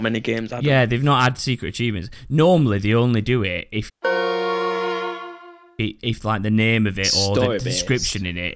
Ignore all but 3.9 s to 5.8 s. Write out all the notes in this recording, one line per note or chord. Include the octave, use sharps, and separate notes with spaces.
F#3 F4 A#4 C5 C#6